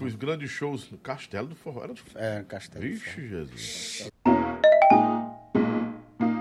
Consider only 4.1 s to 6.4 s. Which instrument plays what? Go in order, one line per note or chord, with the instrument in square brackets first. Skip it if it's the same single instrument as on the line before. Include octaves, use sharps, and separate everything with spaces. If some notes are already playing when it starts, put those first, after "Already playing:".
[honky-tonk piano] E2 B2 A#3 C#4 E4 [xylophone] A#5
[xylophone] D#5
E5
G5
[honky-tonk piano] A#2 G#3 D#4 [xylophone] G#5
[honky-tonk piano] B1 A#2 G#3
A#2 A#3 D#4